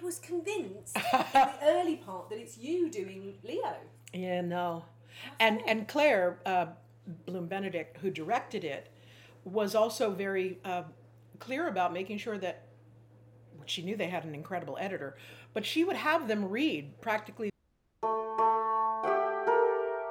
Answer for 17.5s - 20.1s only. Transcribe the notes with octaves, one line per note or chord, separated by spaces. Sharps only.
A3
A3
G4 E5 F#5 G5
A4 A#4